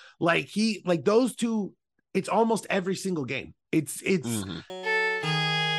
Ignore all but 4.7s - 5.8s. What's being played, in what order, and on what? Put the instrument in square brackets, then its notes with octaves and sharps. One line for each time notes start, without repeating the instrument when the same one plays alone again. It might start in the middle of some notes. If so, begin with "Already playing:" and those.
Already playing: [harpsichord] F#3
[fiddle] A4
[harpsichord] D#3 [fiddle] G#4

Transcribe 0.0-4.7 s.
like he like those two, it's almost every single game. It's it's Mhm.